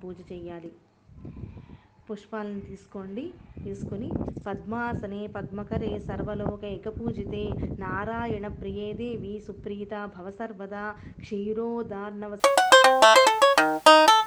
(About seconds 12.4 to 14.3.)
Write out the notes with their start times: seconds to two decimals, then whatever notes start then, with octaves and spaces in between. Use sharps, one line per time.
12.44 C#5
12.57 F#5
12.72 C5
12.84 C4
13.02 A3
13.16 C5
13.27 A4
13.42 C#5
13.58 D#3
13.86 D#4
14.08 A4